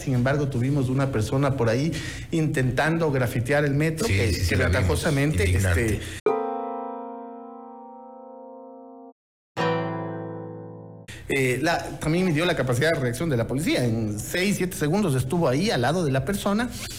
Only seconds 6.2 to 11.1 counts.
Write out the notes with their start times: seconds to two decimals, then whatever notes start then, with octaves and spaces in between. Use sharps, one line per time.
6.26 A#3 C4 A4 B4
9.57 A2 E3 F#3 C4 B4 G5